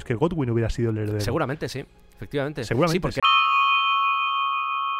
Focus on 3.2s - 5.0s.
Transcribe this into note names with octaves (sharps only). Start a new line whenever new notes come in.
C#6 D#6 E6 D#7 G7